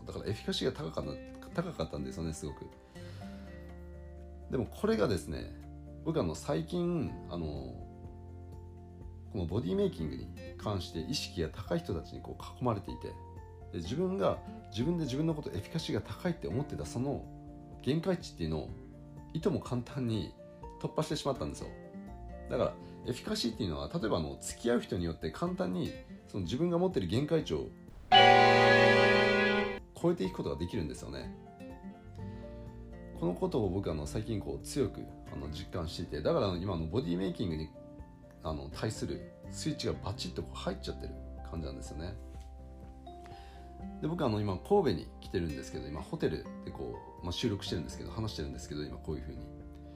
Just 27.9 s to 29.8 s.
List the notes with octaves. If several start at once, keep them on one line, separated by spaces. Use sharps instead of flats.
A#2 G#3 G4 B4 C#5 F#5 G5 F#7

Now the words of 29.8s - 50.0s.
超えていくことができるんですよね。このことを僕はの最近こう強くあの実感していてだから今のボディメイキングにあの対するスイッチがバチッとこう入っちゃってる感じなんですよね。で僕あの今神戸に来てるんですけど今ホテルでこう、まあ、収録してるんですけど話してるんですけど今こういうふうに。